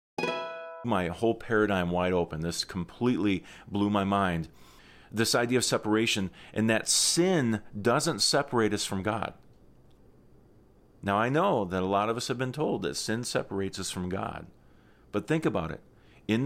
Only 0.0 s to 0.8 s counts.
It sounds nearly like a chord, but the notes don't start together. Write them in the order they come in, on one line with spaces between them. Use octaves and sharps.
G#5 B4 E5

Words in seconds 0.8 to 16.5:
my whole paradigm wide open. This completely blew my mind." This idea of separation and that sin doesn't separate us from God. Now, I know that a lot of us have been told that sin separates us from God. But think about it. In